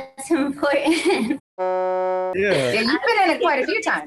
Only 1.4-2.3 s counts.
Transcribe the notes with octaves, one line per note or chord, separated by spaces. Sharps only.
F#3